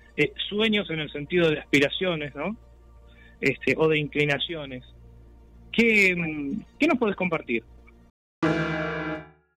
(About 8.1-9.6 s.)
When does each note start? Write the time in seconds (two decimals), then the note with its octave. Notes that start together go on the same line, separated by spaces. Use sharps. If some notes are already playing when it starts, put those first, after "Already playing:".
8.43 D2 D#3 E3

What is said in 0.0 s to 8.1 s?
eh, sueños en el sentido de aspiraciones, ¿no? Este, o de inclinaciones. ¿Qué, ¿qué nos puedes compartir?